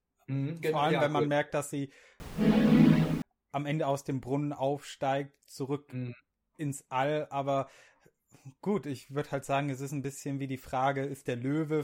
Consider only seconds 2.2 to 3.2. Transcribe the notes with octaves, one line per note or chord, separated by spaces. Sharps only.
D#3 E3 G#3 A3 B3 C#4